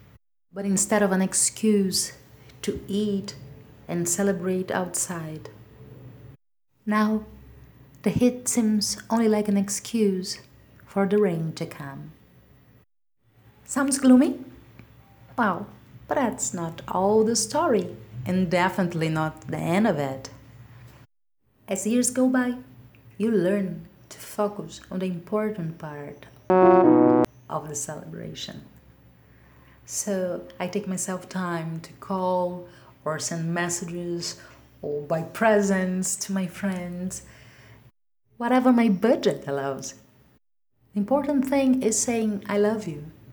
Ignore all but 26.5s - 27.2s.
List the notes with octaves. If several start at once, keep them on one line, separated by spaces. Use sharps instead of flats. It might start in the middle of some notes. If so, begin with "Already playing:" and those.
Already playing: F#3 F#4
F4
B2 D#4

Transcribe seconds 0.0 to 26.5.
But instead of an excuse to eat and celebrate outside. Now, the heat seems only like an excuse for the rain to come. Sounds gloomy? Well, but that's not all the story, and definitely not the end of it. As years go by, you learn to focus on the important part